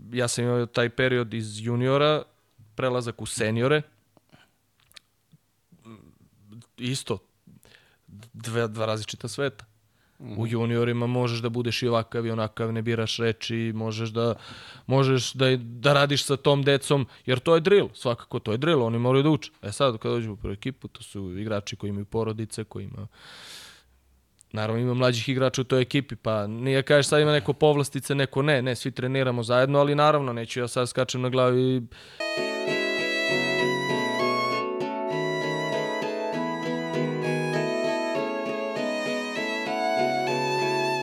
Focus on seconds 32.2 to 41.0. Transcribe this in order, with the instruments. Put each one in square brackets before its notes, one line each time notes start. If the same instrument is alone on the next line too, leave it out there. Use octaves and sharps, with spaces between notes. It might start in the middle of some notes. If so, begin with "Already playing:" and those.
Already playing: [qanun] E4 A4 [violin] D#5
[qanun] A3 C#4 F#4
[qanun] G#3 C#4 E4 B4 [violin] E5
[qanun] G#3 C#4 E4 B4
C#3 F#3 B3
[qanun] C#3 F#3 B3 [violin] B5
[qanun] B2 A3 C#4 G#4
[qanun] B2 A3 C#4 G#4 [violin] C#6
[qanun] A3 C#4 F#4 A4
A3 C#4 F#4 A4
[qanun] D#3 A3 C#4 [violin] B5
[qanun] D#3 A3 C#4
A3 D#4 G#4 B4
[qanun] A3 D#4 G#4 B4 [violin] A5
[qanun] E3 B3 E4 [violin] B5
[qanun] E3 B3 E4
D#3 G#3 B3 F#4
[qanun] D#3 G#3 B3 F#4 [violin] G#5
[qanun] A3 E4 A4 [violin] D#5
[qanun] A3 E4 A4
[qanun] A3 C#4 G#4 [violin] C#5
[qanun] A3 C#4 G#4
[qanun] G#3 B3 D#4 [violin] D#5
[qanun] G#3 B3 D#4
[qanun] A3 C#4 E4 [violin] E5
[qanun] A3 C#4 E4 [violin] F#5
[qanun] C#3 G#3 B3 F#4
[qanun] C#3 G#3 B3 F#4 [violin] A5
[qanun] A3 E4 G#4 B4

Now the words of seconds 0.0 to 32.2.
ja sam imao taj period iz juniora, prelazak u seniore, isto dve, dva različita sveta. U juniorima možeš da budeš i ovakav i onakav, ne biraš reči, možeš da možeš da, da radiš sa tom decom, jer to je drill, svakako to je drill, oni moraju da uče. E sad, kad dođu u prvu ekipu, to su igrači koji imaju porodice, koji imaju Naravno ima mlađih igrača u toj ekipi, pa nije kažeš sad ima neko povlastice, neko ne, ne, svi treniramo zajedno, ali naravno neću ja sad skačem na glavi